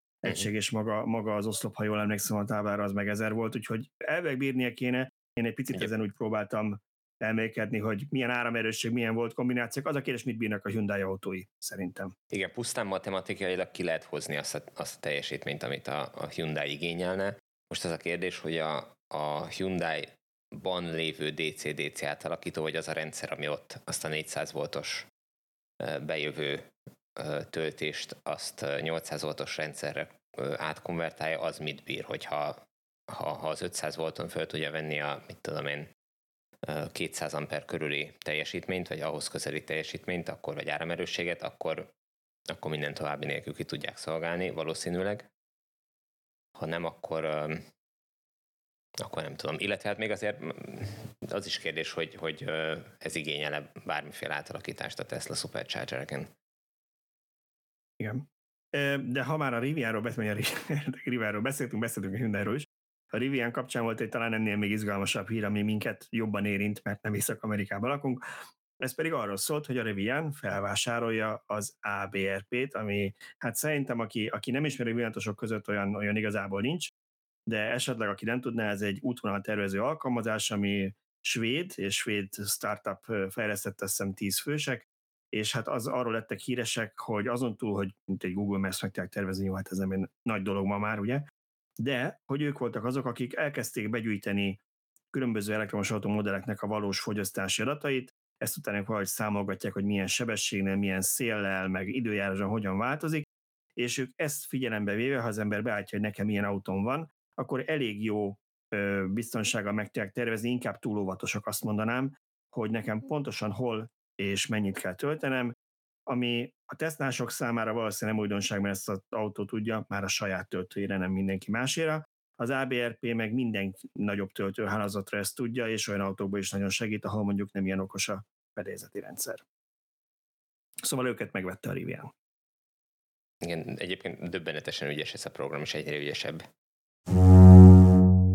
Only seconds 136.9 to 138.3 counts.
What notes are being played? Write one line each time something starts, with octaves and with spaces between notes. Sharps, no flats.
F#2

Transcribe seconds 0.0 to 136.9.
egység, és maga, maga az oszlop, ha jól emlékszem a táblára, az meg ezer volt, úgyhogy elveg bírnie kéne. Én egy picit Igen. ezen úgy próbáltam elmékedni, hogy milyen áramerősség, milyen volt kombinációk. Az a kérdés, mit bírnak a Hyundai autói, szerintem. Igen, pusztán matematikailag ki lehet hozni azt a, azt a teljesítményt, amit a, a Hyundai igényelne. Most az a kérdés, hogy a, a Hyundai-ban lévő DC-DC átalakító, vagy az a rendszer, ami ott azt a 400 voltos bejövő töltést azt 800 voltos rendszerre átkonvertálja, az mit bír, hogyha ha, ha az 500 volton föl tudja venni a, mit tudom én, 200 amper körüli teljesítményt, vagy ahhoz közeli teljesítményt, akkor vagy áramerősséget, akkor, akkor minden további nélkül ki tudják szolgálni, valószínűleg. Ha nem, akkor, akkor nem tudom. Illetve hát még azért az is kérdés, hogy, hogy ez igényele bármiféle átalakítást a Tesla Superchargereken. Igen. De ha már a Riviáról, beszéltünk, beszéltünk, beszéltünk a Hyundai-ról is, a Rivian kapcsán volt egy talán ennél még izgalmasabb hír, ami minket jobban érint, mert nem Észak-Amerikában lakunk. Ez pedig arról szólt, hogy a Rivian felvásárolja az ABRP-t, ami hát szerintem, aki, aki nem ismeri villanatosok között olyan, olyan igazából nincs, de esetleg aki nem tudná, ez egy útvonal tervező alkalmazás, ami svéd, és svéd startup fejlesztett, azt hiszem 10 fősek, és hát az arról lettek híresek, hogy azon túl, hogy mint egy Google Maps meg tervezni, jó, hát ez nem egy nagy dolog ma már, ugye, de hogy ők voltak azok, akik elkezdték begyűjteni különböző elektromos automodelleknek a valós fogyasztási adatait, ezt utána valahogy számolgatják, hogy milyen sebességnél, milyen széllel, meg időjáráson hogyan változik, és ők ezt figyelembe véve, ha az ember beállítja, hogy nekem milyen autóm van, akkor elég jó biztonsággal meg tudják tervezni, inkább túl óvatosak azt mondanám, hogy nekem pontosan hol és mennyit kell töltenem, ami a tesztnások számára valószínűleg nem újdonság, mert ezt az autó tudja, már a saját töltőjére, nem mindenki máséra. Az ABRP meg minden nagyobb töltőhálózatra ezt tudja, és olyan autókban is nagyon segít, ahol mondjuk nem ilyen okos a fedélzeti rendszer. Szóval őket megvette a Rivian. Igen, egyébként döbbenetesen ügyes ez a program, és egyre ügyesebb,